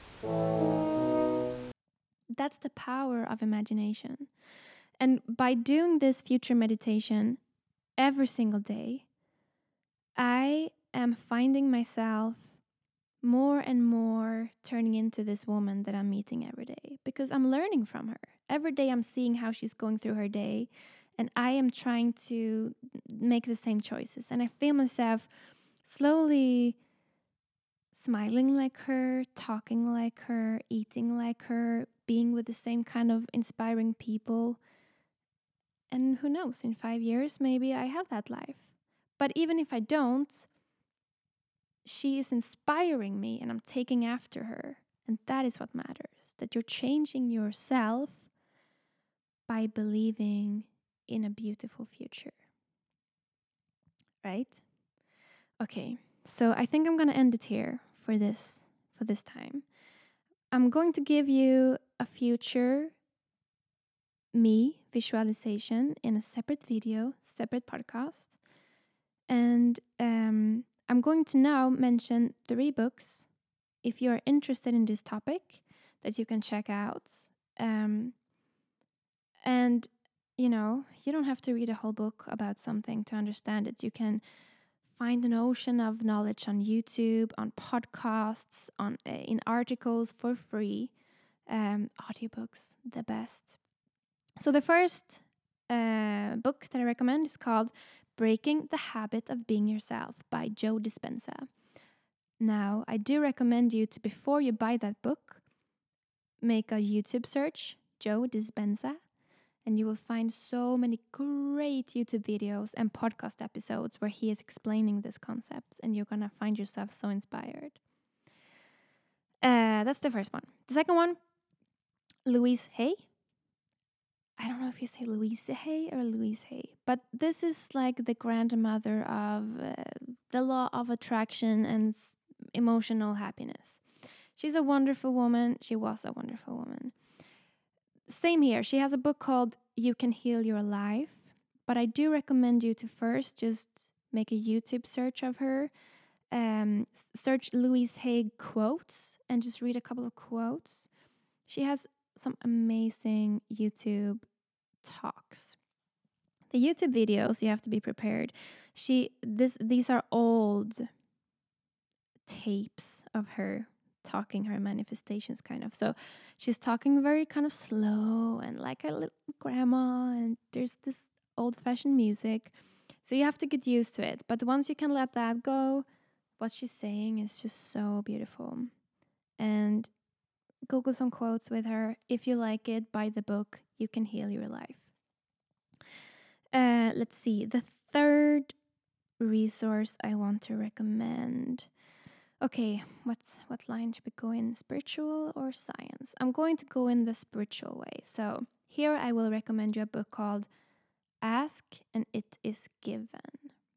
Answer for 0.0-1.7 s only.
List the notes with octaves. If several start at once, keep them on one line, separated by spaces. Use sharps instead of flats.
A2 E3 A3
D#4
B2